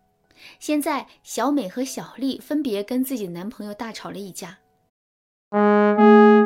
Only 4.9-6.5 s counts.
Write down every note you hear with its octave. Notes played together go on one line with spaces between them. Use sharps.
G#3
A3 G#4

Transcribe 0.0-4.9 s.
现在小美和小丽分别跟自己的男朋友大吵了一架，